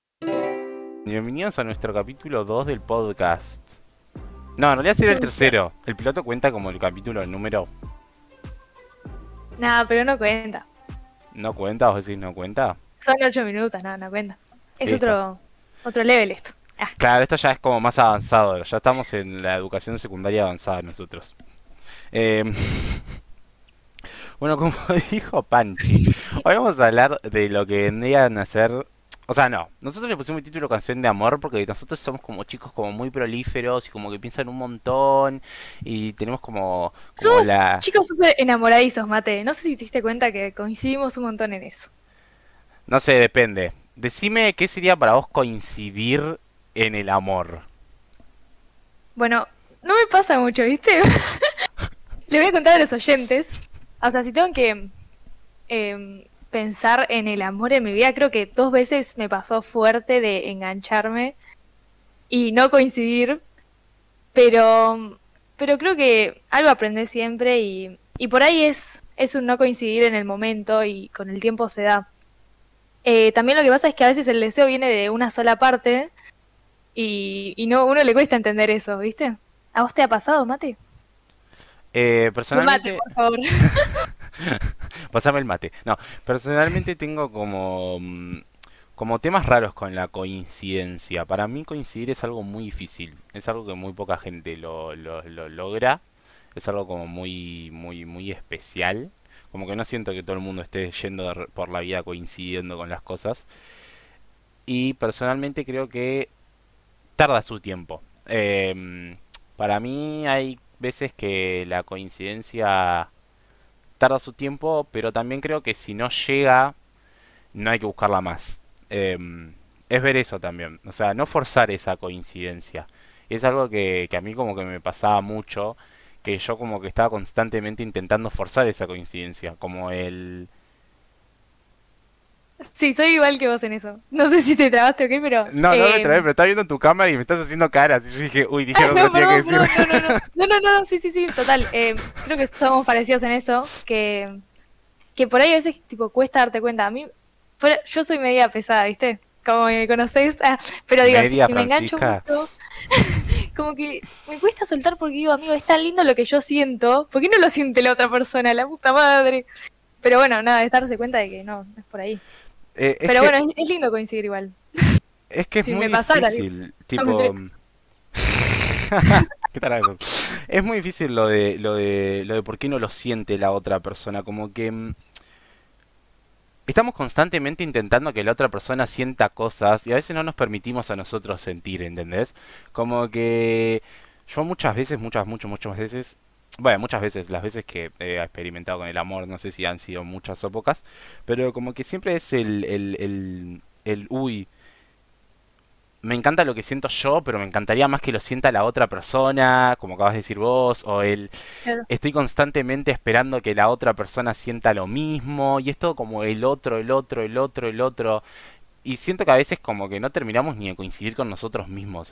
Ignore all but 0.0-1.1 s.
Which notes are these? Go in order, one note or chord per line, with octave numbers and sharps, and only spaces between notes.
E4
G3
C4
F#4
G4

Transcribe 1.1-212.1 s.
Bienvenidos a nuestro capítulo 2 del podcast. No, en realidad sería el tercero. El piloto cuenta como el capítulo número. Nada, pero no cuenta. ¿No cuenta? ¿Vos decís no cuenta? Son ocho minutos, no, no cuenta. Es Listo. otro, otro level esto. Ah, Claro, esto ya es como más avanzado. Ya estamos en la educación secundaria avanzada nosotros. Eh, bueno, como dijo Panchi, hoy vamos a hablar de lo que vendrían a ser. O sea, no. Nosotros le pusimos el título canción de amor porque nosotros somos como chicos como muy prolíferos y como que piensan un montón y tenemos como, como Somos la... chicos súper enamoradizos, Mate. No sé si te diste cuenta que coincidimos un montón en eso. No sé, depende. Decime qué sería para vos coincidir en el amor. Bueno, no me pasa mucho, ¿viste? Le voy a contar a los oyentes. O sea, si tengo que em, pensar en el amor en mi vida, creo que dos veces me pasó fuerte de engancharme y no coincidir. Pero, pero creo que algo aprendí siempre y, y por ahí es, es un no coincidir en el momento y con el tiempo se da. Eh, también lo que pasa es que a veces el deseo viene de una sola parte y, y no uno le cuesta entender eso, ¿viste? ¿A vos te ha pasado, Mate? Eh, Mate, personalmente... por favor. Pásame el mate. No, personalmente tengo como, mm, como temas raros con la coincidencia. Para mí coincidir es algo muy difícil. Es algo que muy poca gente lo, lo, lo logra. Es algo como muy, muy, muy especial. Como que no siento que todo el mundo esté yendo por la vida coincidiendo con las cosas. Y personalmente creo que tarda su tiempo. Em, para mí hay veces que la coincidencia tarda su tiempo, pero también creo que si no llega, no hay que buscarla más. Em, es ver eso también, o sea, no forzar esa coincidencia. Es algo que, que a mí como que me pasaba mucho, que yo como que estaba constantemente intentando forzar esa coincidencia, como el... Sí, soy igual que vos en eso. No sé si te trabaste o qué, pero... No, no me eh, traes, pero estaba viendo tu cámara y me estás haciendo caras. Y yo dije, uy, dije No, no que no, no, no, no, no, no, no, sí, sí, sí, total. Eh, creo que somos parecidos en eso, que, que por ahí a veces tipo cuesta darte cuenta. A mí, fuera- yo soy media pesada, ¿viste? Como me conocéis, ah, pero digo, Media si me engancho mucho, como que me cuesta soltar porque digo, amigo, es tan lindo lo que yo siento, ¿por qué no lo siente la otra persona, la puta madre? Pero bueno, nada, es darse cuenta de que no, no es por ahí. Eh, Pero que- bueno, es, es lindo coincidir igual. Es que es Si muy me pasara, difícil, no tipo... Es muy difícil lo de, lo de, lo de por qué no lo siente la otra persona, como que mm, estamos constantemente intentando que la otra persona sienta cosas y a veces no nos permitimos a nosotros sentir, ¿entendés? Como que yo muchas veces, muchas, muchas, muchas veces, bueno, muchas veces, las veces que he experimentado con el amor, no sé si han sido muchas o pocas, pero como que siempre es el, el, el, el uy me encanta lo que siento yo, pero me encantaría más que lo sienta la otra persona, como acabas de decir vos, o el Claro. estoy constantemente esperando que la otra persona sienta lo mismo, y es todo como el otro, el otro, el otro, el otro, y siento que a veces como que no terminamos ni de coincidir con nosotros mismos,